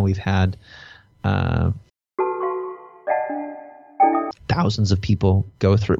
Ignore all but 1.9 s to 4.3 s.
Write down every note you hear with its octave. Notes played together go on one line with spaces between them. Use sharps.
F#4 A4 B4 A5 B5
F5 C6 C#6
D5 D#5 F5 F#5 A5
D4
D4 E4 A4 D5 D#5 G5
E5 D#6